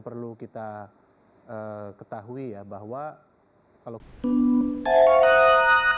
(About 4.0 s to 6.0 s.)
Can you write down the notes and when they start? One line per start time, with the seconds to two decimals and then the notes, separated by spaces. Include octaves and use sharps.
4.24 B3 D4
4.86 C5 E5 F#5 G#5 A5
5.07 F5 C#6
5.23 A#5 D#6 F#6